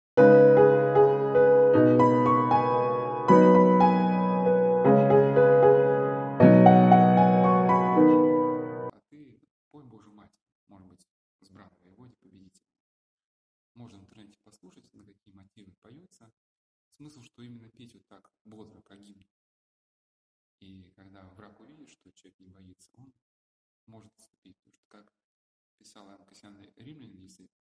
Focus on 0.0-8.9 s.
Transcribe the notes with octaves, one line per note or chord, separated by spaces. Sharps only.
C#3 G#3 D#4 B4
G#4
G#4
B4
B2 B3 D#4
B5
C#6
G#5
F#3 B3 D#4 B5
B5
G#5
B4
C#3 G#3 C#4 G#4
G#4
B4
G#4
B2 F#3 D#4 D#5
F#5
F#5
G#5
C#6
B5
D#3 B3 D#4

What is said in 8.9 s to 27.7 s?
А ты пой Божью Мать, может быть, с браном воеводе победитель. Можно в интернете послушать, на какие мотивы поется. Смысл, что именно петь вот так бодро, как гимн. И когда враг увидит, что человек не боится, он может отступить. Потому что, как писал Иоанн Кассиан Римлянин, если